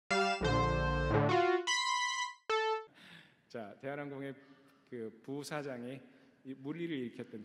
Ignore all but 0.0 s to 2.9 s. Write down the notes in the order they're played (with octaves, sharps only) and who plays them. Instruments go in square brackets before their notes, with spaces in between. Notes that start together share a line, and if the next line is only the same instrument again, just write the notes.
[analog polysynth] G3 F5 E7
A#1 D3 C5
A2 D3
F4 F#4
B5 C6 B6
A4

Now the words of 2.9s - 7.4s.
자, 대한항공의 그 부사장이 이 물리를 일으켰던